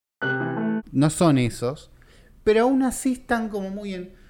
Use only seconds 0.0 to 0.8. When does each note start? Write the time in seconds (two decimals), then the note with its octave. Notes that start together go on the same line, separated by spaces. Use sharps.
0.22 C3 F#6
0.40 E3
0.56 A3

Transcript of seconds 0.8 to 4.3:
No son esos. Pero aún así están como muy en.